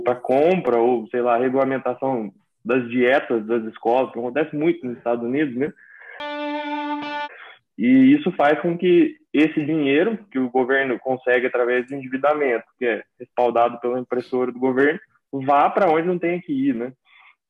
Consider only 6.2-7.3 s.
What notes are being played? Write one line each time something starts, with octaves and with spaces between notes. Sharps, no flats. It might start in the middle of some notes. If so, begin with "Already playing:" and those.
Already playing: D4
D4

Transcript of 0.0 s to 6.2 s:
para compra, ou sei lá, regulamentação das dietas das escolas, que acontece muito nos Estados Unidos, né?